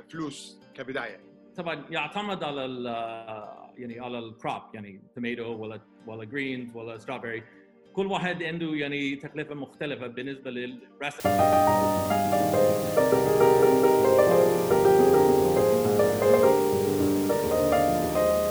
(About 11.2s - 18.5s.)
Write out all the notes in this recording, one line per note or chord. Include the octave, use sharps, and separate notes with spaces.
G2 D5 F5
G2 D#5 G5
G2 D#5 G5
G2 G5 A#5
G2
G2
G3 F5 G#5
D#3
D5 F5
D#3
G#2 C5 D#5
D#3
D#3
C3 A#4 D5
C2 G4 A#4
D#3 G#4
C2 G4 A#4
C2
G4 A#4
C3
D#4 G4 A#4
G#2
C5
D#4
D5
F3 G#4 C5
F3
F3
G1 G4 A#4
F3 G4
F2 G#4
D3 G4 A#4
F2
F3
G#2 G#4 C5
A#3
G#2
A#1 A#4 D5
G#2
G#4 C5
A#3
C5
D3 G4 A#4
G#3
G2
D3
G2
G#3
D3 A#4 D5
D#2
C5 D#5
D3
D3 D5 F5
F3
D#2
G#3 C5 D#5
G#3